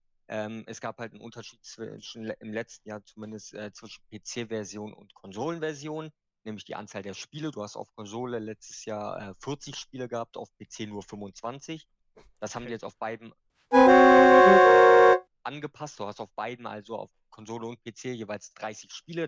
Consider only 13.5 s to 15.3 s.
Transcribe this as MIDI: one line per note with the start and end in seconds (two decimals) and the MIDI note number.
13.73 14.39 60
13.73 13.86 71
13.73 13.86 80
13.86 15.13 66
13.86 15.13 72
13.86 15.13 73
14.45 14.57 55
14.63 15.11 70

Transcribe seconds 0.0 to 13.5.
Ähm, es gab halt einen Unterschied zwischen im letzten Jahr zumindest äh, zwischen PC-Version und Konsolenversion, nämlich die Anzahl der Spiele. Du hast auf Konsole letztes Jahr äh, 40 Spiele gehabt, auf PC nur 25. Das haben Okay. die jetzt auf beiden